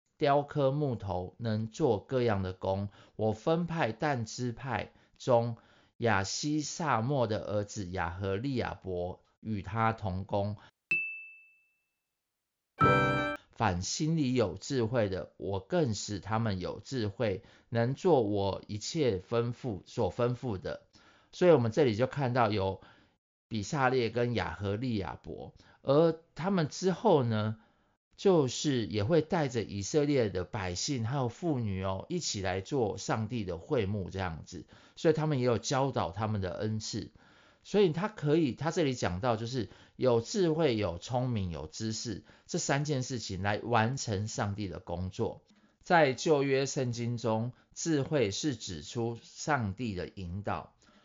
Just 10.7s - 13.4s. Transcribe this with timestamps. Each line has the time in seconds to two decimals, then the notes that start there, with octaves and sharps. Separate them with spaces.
10.91 E7
12.81 G1 C2 D4 B4 G5 E6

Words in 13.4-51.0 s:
凡心里有智慧的，我更使他们有智慧，能做我一切吩咐所吩咐的。所以，我们这里就看到有比撒列跟亚和利亚伯，而他们之后呢，就是也会带着以色列的百姓还有妇女哦，一起来做上帝的会幕这样子，所以他们也有教导他们的恩赐，所以他可以，他这里讲到就是有智慧、有聪明、有知识这三件事情来完成上帝的工作。在旧约圣经中，智慧是指出上帝的引导，